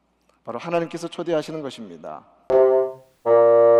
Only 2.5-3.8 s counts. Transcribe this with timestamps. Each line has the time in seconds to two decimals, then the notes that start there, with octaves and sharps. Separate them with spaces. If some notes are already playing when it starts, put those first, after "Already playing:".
Already playing: C3
3.26 A#2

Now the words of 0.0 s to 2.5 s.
바로 하나님께서 초대하시는 것입니다.